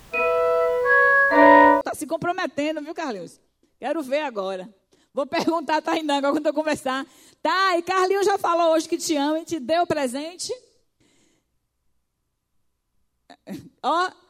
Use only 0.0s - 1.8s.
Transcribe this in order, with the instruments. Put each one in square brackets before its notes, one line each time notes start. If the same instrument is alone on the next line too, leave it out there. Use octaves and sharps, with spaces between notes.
[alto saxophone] B4 [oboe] E5 [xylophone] D#7
[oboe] C#5
[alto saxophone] D4 [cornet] B4 [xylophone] C#5 E5 [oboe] A#5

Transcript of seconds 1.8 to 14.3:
Tá se comprometendo, viu, Carlinhos? Quero ver agora. Vou perguntar a Tainã agora quando eu conversar. Tá, e Carlinhos já falou hoje que te ama e te deu presente? Ó,